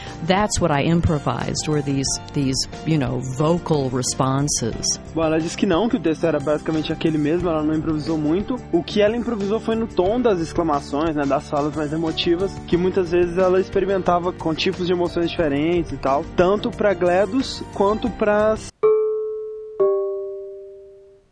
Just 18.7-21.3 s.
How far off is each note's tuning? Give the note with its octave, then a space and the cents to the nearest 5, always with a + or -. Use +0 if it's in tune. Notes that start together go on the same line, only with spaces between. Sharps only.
A4 -30 C#6 -30 E6 +0
G4 +0 D5 +40